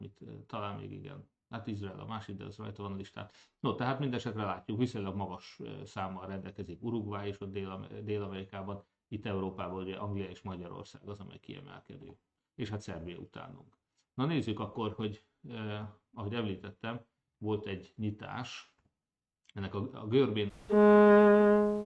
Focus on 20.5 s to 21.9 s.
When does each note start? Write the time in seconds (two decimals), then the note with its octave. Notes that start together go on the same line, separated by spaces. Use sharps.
20.73 G#3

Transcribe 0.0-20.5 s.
mit, talán még igen, hát Izrael a másik, de az rajta van a listán. No, tehát mindesetre látjuk, viszonylag magas számmal rendelkezik Uruguay és ott Dél-Amerikában, itt Európában ugye Anglia és Magyarország az, amely kiemelkedő. És hát Szerbia utánunk. Na nézzük akkor, hogy eh, ahogy említettem, volt egy nyitás, ennek a, a görbén